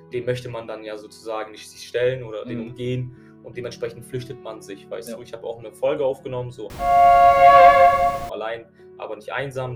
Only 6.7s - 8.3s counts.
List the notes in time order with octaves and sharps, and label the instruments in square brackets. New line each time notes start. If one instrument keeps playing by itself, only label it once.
[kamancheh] C#5 F5